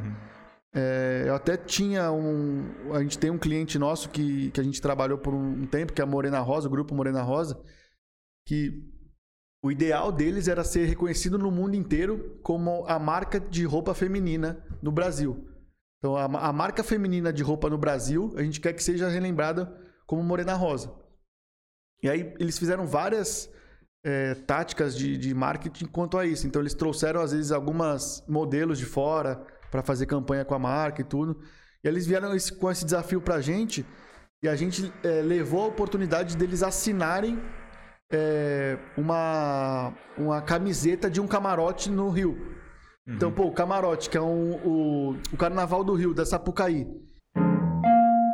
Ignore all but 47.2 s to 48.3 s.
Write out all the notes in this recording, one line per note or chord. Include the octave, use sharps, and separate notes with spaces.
F2 D3 G#3 C#4
E2
A#3 F5